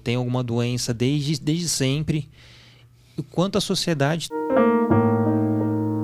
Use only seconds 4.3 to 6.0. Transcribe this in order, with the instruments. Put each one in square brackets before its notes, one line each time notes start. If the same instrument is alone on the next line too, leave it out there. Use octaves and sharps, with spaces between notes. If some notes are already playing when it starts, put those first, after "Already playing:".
Already playing: [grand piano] D#4 A#4
[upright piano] C4
[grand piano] A3 [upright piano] A#3
[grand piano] A2 [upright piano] A#3
[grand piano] D#4
A#4